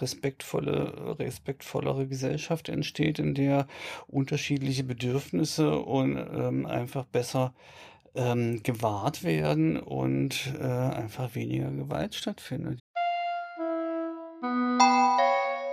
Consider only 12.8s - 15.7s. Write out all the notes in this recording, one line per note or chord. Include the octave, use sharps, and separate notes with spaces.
F5
E4
B3
G5 B5
C#5 F5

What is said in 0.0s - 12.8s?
respektvolle, respektvollere Gesellschaft entsteht, in der unterschiedliche Bedürfnisse und ähm, einfach besser ähm, gewahrt werden und äh, einfach weniger Gewalt stattfindet.